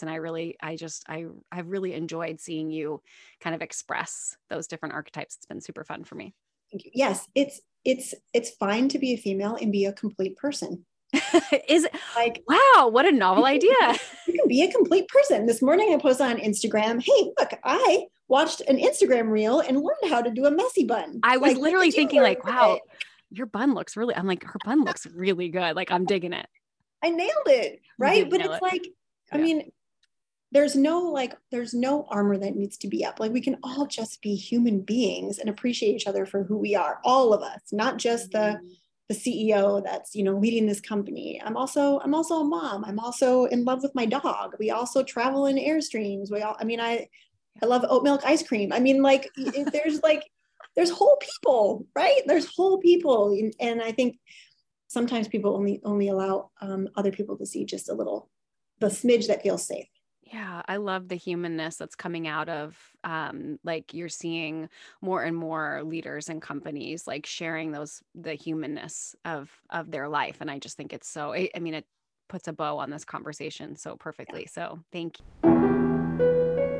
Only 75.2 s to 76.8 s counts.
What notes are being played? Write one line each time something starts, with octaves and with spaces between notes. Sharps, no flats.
E2 C#3 E3 E4
G4
B4
C#5